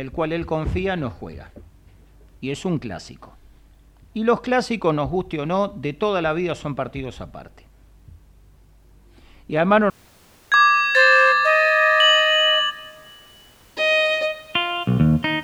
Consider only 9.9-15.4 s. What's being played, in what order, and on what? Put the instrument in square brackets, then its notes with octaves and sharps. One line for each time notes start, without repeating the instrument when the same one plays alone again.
[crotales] D6 G#6
[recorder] C5 [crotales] A6
[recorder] D#5
[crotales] F#7
[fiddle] D#5
[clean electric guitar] F4
B1
D#2
D#4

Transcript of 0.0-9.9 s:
el cual él confía no juega. Y es un clásico. Y los clásicos, nos guste o no, de toda la vida son partidos aparte. Y además no